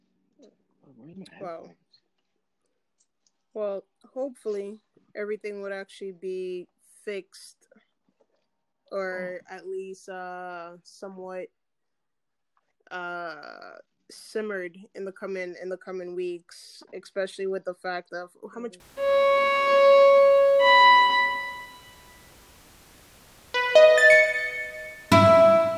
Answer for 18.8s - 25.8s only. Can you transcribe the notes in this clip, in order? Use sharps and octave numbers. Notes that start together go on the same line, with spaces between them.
C#5
B5
B4
D#5
A6
C#7
E4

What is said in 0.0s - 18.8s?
Oh, Wow. Well, hopefully everything would actually be fixed or at least uh somewhat uh simmered in the coming in the coming weeks, especially with the fact of how much